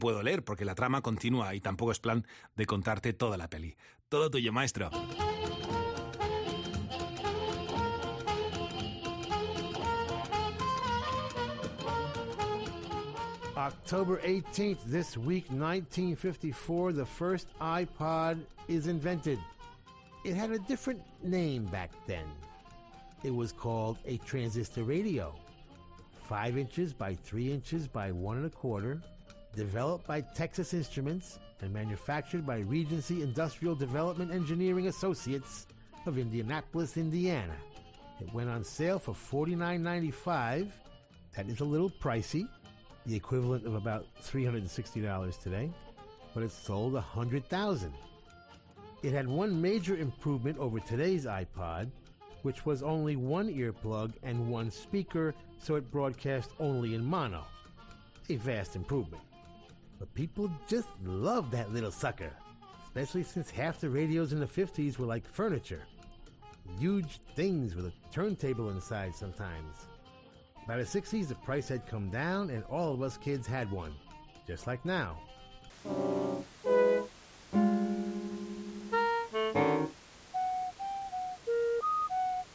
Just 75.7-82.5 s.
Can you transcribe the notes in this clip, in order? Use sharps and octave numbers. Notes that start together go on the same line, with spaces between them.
G2 C3 F#3 G3 C#4 D4
F#3 G#3 E4 G#4 B4
G3 G#3 F4
A#4
A3
D3 D#3 C#4 F#4
F#5
G5
F#5
A#4
D#6
F#5